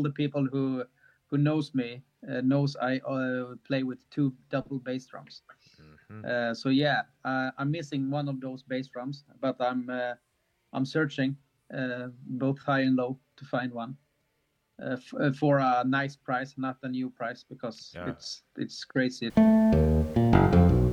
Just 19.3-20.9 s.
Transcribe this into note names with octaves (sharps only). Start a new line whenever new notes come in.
A3
D#2
A#2
F#1
F2
B1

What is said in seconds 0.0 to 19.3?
the people who who knows me uh, knows I uh, play with two double bass drums. Mm-hmm. Uh, so yeah, I'm missing one of those bass drums, but I'm I'm searching both high and low to find one. Uh, f- uh, for a nice price, not a new price, because yeah. it's it's crazy